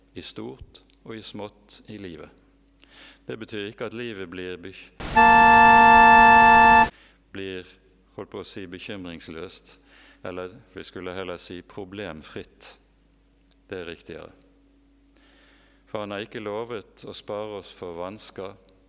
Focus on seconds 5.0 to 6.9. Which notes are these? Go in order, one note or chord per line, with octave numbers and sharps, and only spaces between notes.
A#3 A5